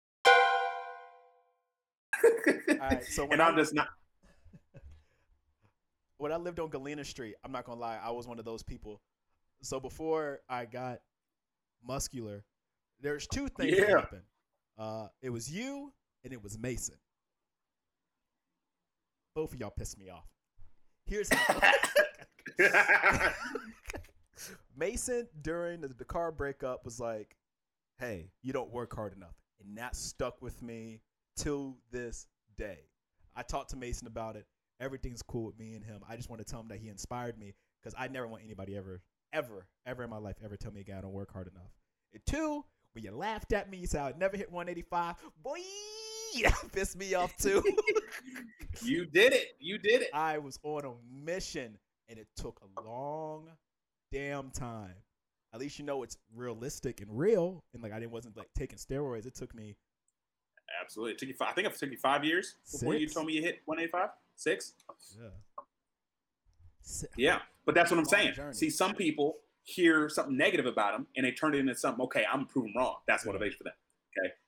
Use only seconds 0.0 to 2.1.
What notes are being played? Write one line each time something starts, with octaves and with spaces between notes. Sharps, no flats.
B4 F5 G5 C6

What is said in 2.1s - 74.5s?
All right, so when and I'm I- just not. when I lived on Galena Street, I'm not gonna lie, I was one of those people. So before I got muscular, there's two things that happened. Uh, it was you and it was Mason. Both of y'all pissed me off. Here's Mason during the, the car breakup was like, "Hey, you don't work hard enough," and that stuck with me till this day. I talked to Mason about it. Everything's cool with me and him. I just want to tell him that he inspired me because I never want anybody ever, ever, ever in my life ever tell me again I don't work hard enough. And two, when you laughed at me, you said I'd never hit 185. Boy, that pissed me off too. you did it. You did it. I was on a mission and it took a long damn time. At least you know it's realistic and real. And like I didn't wasn't like taking steroids. It took me Absolutely. It took you. Five, I think it took you five years before you told me you hit 185. Six. yeah. Yeah, but that's what I'm saying. journey. See, some people hear something negative about them and they turn it into something. Okay, I'm proven wrong. That's motivation for them. Okay.